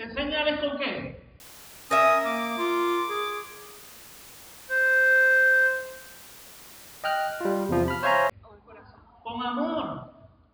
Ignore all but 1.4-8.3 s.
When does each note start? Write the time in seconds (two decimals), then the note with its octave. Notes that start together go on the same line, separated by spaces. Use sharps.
1.91 C#4 A#4 E5 D#6
2.25 A#3 D6
2.57 F4
3.09 G#4
4.70 C5
7.04 D#5 G5 F6 F#6
7.41 G3 F4
7.69 E2 C3 F3
7.88 B5 F6
8.03 C5 C#5 E5 F5 G#5 A#5